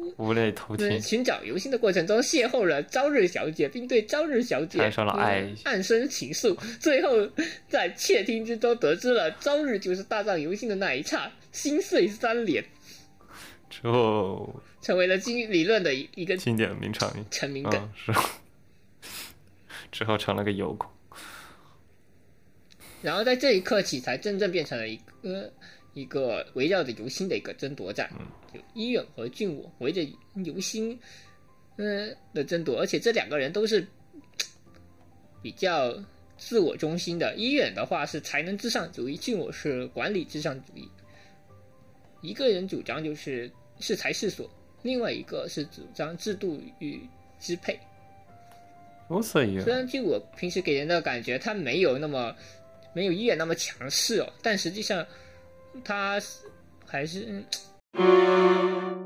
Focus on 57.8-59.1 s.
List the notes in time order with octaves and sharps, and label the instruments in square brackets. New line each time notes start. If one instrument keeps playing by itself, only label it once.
[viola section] F#3 F4 F#4 D5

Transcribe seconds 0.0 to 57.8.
无泪偷听寻找游心的过程中邂逅了朝日小姐，并对朝日小姐产生了爱，暗生情愫。最后在窃听之中得知了朝日就是大藏游心的那一刹，心碎三连，之后成为了经理论的一个经典名场面，成名梗是。之后成了个游孔，然后在这一刻起，才真正变成了一个。一个围绕着游心的一个争夺战，就伊远和俊武围着牛心，嗯的争夺，而且这两个人都是比较自我中心的。伊远的话是才能至上主义，俊武是管理至上主义。一个人主张就是是才是所，另外一个是主张制度与支配。虽然俊我平时给人的感觉他没有那么没有伊远那么强势哦，但实际上。他还是